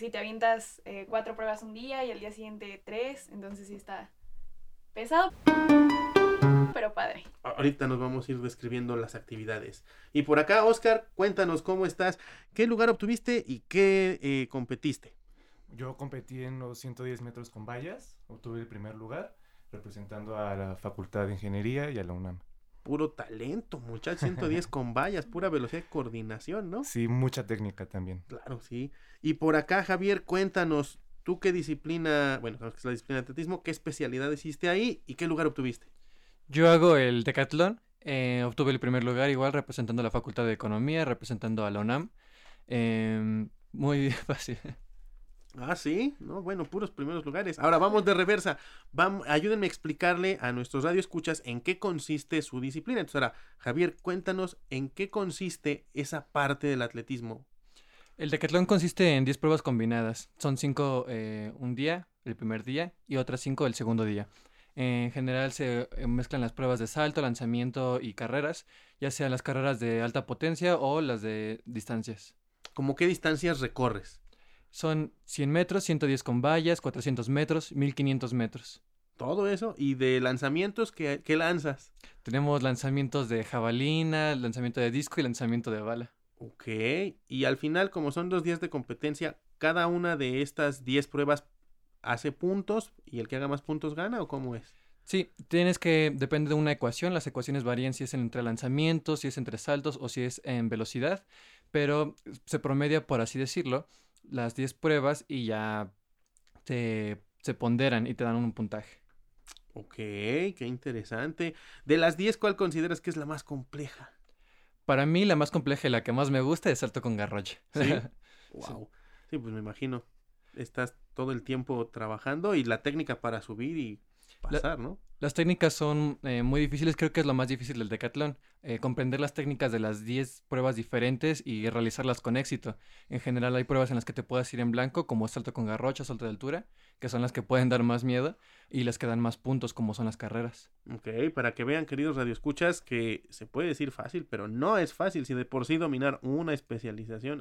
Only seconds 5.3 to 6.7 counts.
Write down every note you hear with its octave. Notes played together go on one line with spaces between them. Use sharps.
D#4
D4
B5
G4
C#3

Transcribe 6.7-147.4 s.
pero padre. Ahorita nos vamos a ir describiendo las actividades. Y por acá, Oscar, cuéntanos cómo estás, qué lugar obtuviste y qué eh, competiste. Yo competí en los 110 metros con vallas, obtuve el primer lugar, representando a la Facultad de Ingeniería y a la UNAM puro talento, muchachos, 110 con vallas, pura velocidad y coordinación, ¿no? Sí, mucha técnica también. Claro, sí. Y por acá, Javier, cuéntanos, ¿tú qué disciplina, bueno, es la disciplina de atletismo, qué especialidad hiciste ahí y qué lugar obtuviste? Yo hago el decatlón, eh, obtuve el primer lugar igual representando a la Facultad de Economía, representando a la UNAM. Em, muy fácil. Ah, sí, no, bueno, puros primeros lugares. Ahora vamos de reversa. Vamos, ayúdenme a explicarle a nuestros radioescuchas en qué consiste su disciplina. Entonces, ahora, Javier, cuéntanos en qué consiste esa parte del atletismo. El decatlón consiste en 10 pruebas combinadas. Son 5 eh, un día, el primer día, y otras 5 el segundo día. En general se eh, mezclan las pruebas de salto, lanzamiento y carreras, ya sean las carreras de alta potencia o las de distancias. ¿Cómo qué distancias recorres? Son 100 metros, 110 con vallas, 400 metros, 1500 metros. Todo eso. ¿Y de lanzamientos qué, lanzas? Tenemos lanzamientos de jabalina, lanzamiento de disco y lanzamiento de bala. Ok. Y al final, como son dos días de competencia, cada una de estas 10 pruebas hace puntos y el que haga más puntos gana o cómo es? Sí, tienes que, depende de una ecuación, las ecuaciones varían si es entre lanzamientos, si es entre saltos o si es en velocidad, pero se promedia, por así decirlo, las 10 pruebas y ya se, se ponderan y te dan un puntaje. Ok, qué interesante. De las 10, ¿cuál consideras que es la más compleja? Para mí, la más compleja y la que más me gusta es salto con garrocha. Sí. wow. Sí, pues me imagino. Estás todo el tiempo trabajando y la técnica para subir y pasar, ¿no? Las técnicas son eh, muy difíciles, creo que es lo más difícil del decatlón, eh, comprender las técnicas de las 10 pruebas diferentes y realizarlas con éxito. En general hay pruebas en las que te puedes ir en blanco, como salto con garrocha, salto de altura, que son las que pueden dar más miedo, y las que dan más puntos, como son las carreras. Ok, para que vean, queridos radioescuchas, que se puede decir fácil, pero no es fácil. Si de por sí dominar una especialización,